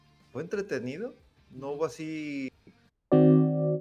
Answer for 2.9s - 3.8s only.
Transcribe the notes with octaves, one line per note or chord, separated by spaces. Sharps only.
D#3 C4 F#4 D5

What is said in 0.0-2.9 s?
fue entretenido, no hubo así